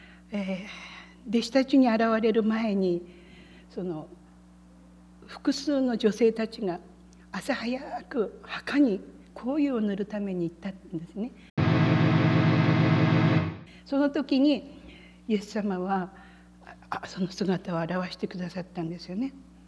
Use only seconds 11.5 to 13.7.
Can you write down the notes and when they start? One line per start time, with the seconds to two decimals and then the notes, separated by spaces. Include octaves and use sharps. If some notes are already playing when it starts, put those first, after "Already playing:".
11.58 F#2 A2 C3 D#3 E3